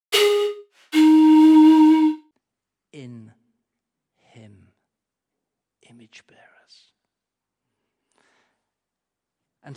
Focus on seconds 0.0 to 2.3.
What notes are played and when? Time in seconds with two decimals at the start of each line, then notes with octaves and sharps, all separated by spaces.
0.13 G#4
0.93 D#4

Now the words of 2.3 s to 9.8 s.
in him, image bearers. And